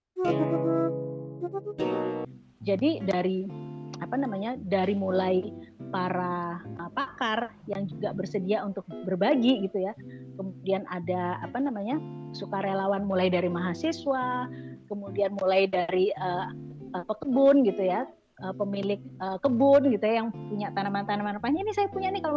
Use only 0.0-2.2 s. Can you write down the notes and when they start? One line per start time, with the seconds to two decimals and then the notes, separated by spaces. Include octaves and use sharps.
0.17 F#4
0.25 G#3 F4
0.28 C#3 E3
0.38 D#4
0.50 E4
0.63 E4
1.41 F4
1.53 G4
1.65 G#4
1.78 B2 F#3 A#3 D#4 G4
1.91 G4
2.04 F#4